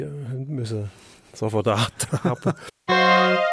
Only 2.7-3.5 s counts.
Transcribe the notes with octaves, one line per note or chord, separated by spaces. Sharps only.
F#3 F#4 C5 D#5 F5 C6